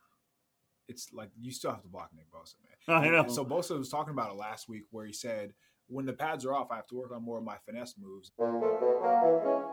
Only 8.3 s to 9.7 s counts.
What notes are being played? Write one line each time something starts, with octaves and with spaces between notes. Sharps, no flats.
A#2
F3 A3
B2
F#3 A#3
E3
G#3 C#4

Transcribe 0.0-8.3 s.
it's like you still have to block Nick Bosa, man. I know. So Bosa was talking about it last week where he said, when the pads are off, I have to work on more of my finesse moves